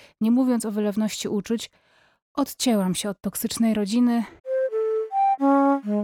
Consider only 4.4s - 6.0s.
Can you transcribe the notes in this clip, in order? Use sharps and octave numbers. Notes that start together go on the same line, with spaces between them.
C5
A4
G5
C#4
G#3